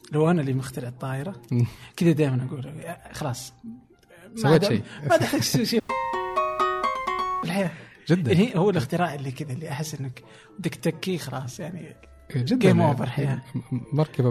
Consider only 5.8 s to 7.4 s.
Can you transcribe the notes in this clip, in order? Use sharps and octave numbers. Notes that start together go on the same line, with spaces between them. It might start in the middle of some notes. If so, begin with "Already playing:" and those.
C5 A#5
F#4
D#5 C#6
F#4 D#6
C5 C#6
C6
F#4 C6
C#6